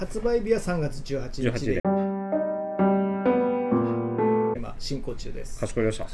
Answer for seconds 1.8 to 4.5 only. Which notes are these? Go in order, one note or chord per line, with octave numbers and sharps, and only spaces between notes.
G3
D#4
G3
B3
A#2
A3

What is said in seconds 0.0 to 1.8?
発売発売日は3月18 18で日で。